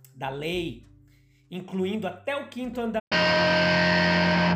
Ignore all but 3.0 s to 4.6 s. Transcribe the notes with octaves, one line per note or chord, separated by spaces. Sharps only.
F2 D#4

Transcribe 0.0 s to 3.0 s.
da lei, incluindo até o quinto